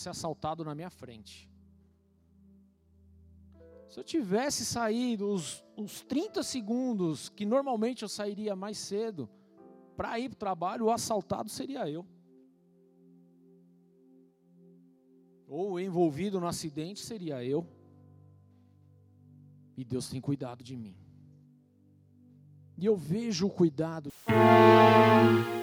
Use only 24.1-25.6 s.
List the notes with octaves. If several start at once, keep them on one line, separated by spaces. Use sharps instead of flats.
A2 A3 A#3 F4 G#4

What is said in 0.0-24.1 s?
ser assaltado na minha frente. Se eu tivesse saído os, os 30 segundos que normalmente eu sairia mais cedo para ir para o trabalho, o assaltado seria eu. Ou envolvido no acidente seria eu. E Deus tem cuidado de mim. E eu vejo o cuidado